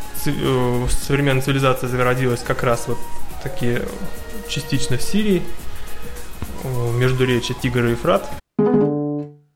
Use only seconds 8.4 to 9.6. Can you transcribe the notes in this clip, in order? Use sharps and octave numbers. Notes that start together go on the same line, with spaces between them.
G#3
B3
G#3
D3